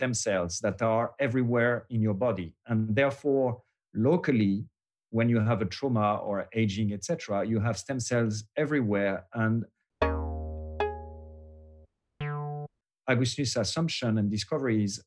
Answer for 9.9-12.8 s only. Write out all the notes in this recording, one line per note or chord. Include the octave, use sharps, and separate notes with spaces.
D#2 C#4 A#4 D#5
G#4
D3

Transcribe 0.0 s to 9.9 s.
stem cells that are everywhere in your body. And therefore locally when you have a trauma or aging, etc., you have stem cells everywhere. And